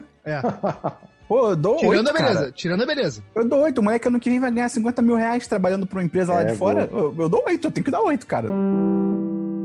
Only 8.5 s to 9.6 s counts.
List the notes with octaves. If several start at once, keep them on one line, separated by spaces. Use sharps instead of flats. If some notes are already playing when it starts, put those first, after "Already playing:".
Already playing: G3
E3
G3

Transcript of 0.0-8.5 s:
é. Pô, eu dou Tirando 8, a beleza, cara. tirando a beleza. Eu dou 8. O moleque ano que vem vai ganhar 50 mil reais trabalhando pra uma empresa é, lá de fora. Eu, eu, dou 8, eu tenho que dar 8, cara.